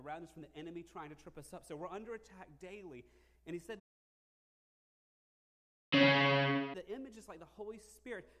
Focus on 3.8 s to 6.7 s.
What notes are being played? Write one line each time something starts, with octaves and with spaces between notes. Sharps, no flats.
C#3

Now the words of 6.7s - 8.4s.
the image is like the Holy Spirit